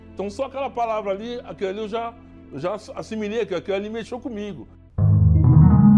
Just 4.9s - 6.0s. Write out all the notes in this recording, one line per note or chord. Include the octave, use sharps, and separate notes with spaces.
G#2 D#3
E2
D#4
B2
D#3 A#3
F#3
C#3 G#3